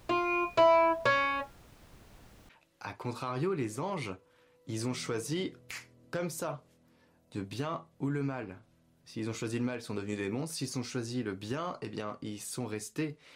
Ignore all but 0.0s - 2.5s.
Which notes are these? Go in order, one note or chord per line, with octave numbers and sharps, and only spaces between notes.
F4
E4
C#4